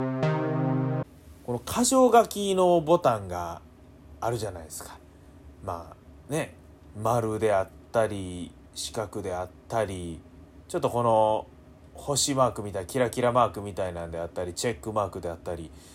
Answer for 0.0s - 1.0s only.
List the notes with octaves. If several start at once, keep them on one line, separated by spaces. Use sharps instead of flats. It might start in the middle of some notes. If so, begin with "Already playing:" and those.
Already playing: C3
D#3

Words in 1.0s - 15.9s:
この箇条書きのボタンがあるじゃないですか。まあね丸であったり四角であったりちょっとこの星マークみたいキラキラマークみたいなんであったりチェックマークであったり